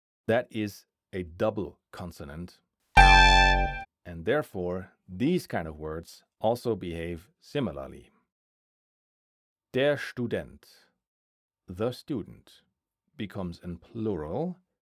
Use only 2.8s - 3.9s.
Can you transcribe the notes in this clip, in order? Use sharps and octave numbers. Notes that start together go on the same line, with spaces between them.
F#1 G5 A5